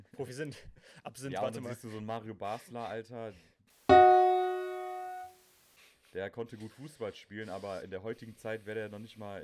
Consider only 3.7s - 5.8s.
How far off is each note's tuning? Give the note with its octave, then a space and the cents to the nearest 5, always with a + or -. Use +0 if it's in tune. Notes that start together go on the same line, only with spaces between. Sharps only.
F#4 -15 D#5 +0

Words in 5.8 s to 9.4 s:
der konnte gut Fußball spielen, aber in der heutigen Zeit wäre der noch nicht mal